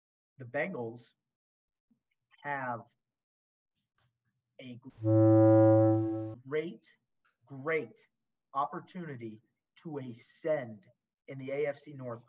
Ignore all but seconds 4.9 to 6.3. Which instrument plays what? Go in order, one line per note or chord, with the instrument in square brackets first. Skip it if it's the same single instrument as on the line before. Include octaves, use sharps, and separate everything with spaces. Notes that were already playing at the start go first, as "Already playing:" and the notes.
[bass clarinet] A2